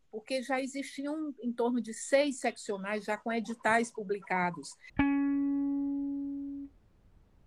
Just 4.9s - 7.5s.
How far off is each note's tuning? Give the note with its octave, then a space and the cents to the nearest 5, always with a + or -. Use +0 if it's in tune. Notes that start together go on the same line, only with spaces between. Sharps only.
C#4 +20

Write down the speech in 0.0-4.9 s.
Porque já existiam em torno de seis seccionais já com editais publicados.